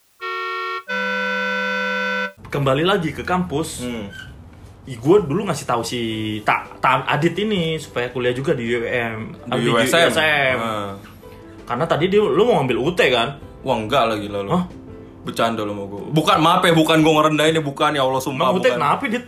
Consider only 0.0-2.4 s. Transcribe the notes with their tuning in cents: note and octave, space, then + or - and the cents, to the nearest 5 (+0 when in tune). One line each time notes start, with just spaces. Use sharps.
F#4 +0 A#4 -40
G3 -10 B4 +30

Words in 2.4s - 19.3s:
kembali lagi ke kampus. Hmm. Gue dulu ngasih tahu si tak ta, Adit ini supaya kuliah juga di UM, Di USM. USM. Ah. Karena tadi dia lu mau ngambil UT kan? Wah enggak lagi lalu. Hah? Bercanda lo mau gue. Bukan maaf ya, bukan gue ngerendahin ya, bukan ya Allah sumpah. Emang kenapa Dit?